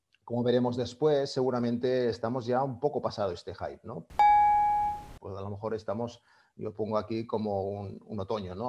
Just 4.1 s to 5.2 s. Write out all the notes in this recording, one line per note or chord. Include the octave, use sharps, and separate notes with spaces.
G#5